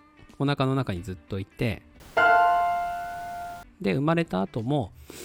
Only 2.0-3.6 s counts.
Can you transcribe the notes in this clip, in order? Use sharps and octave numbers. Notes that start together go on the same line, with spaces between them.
E5 F5 A5 C6 F6 F#6